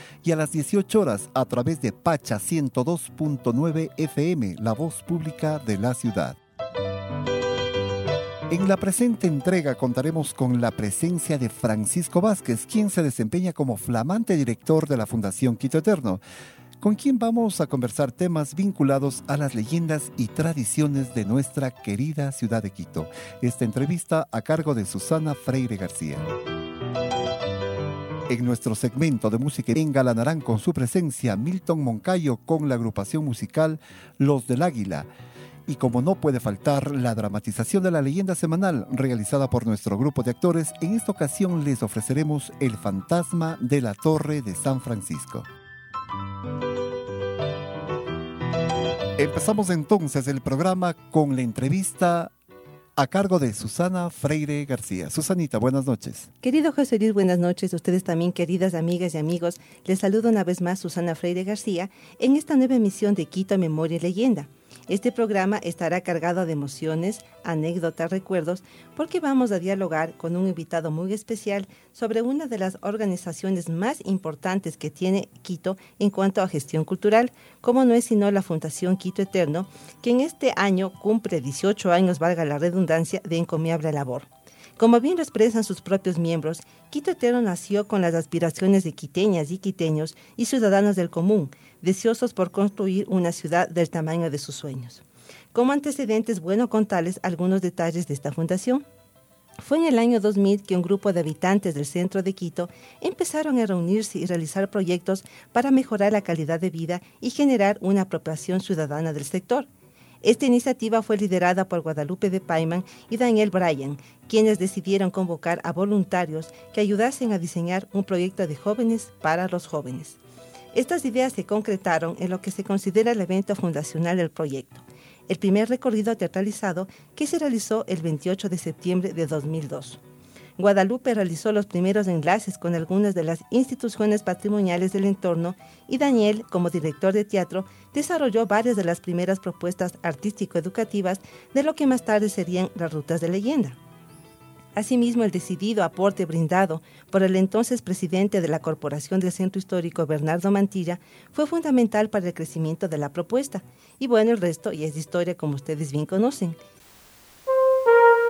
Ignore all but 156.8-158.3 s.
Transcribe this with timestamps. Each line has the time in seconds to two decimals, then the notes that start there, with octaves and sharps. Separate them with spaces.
157.48 C5
157.86 A#4